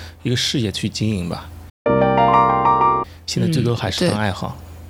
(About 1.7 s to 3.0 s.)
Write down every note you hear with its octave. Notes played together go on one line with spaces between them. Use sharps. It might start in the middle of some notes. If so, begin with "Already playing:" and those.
C2 C3 A#3 A#4 D5
D5 G5
F5 A#5
C6
A#5 D6
G5 C6
A#5 D6
A#5 D6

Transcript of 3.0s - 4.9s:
现在最多还是当爱好。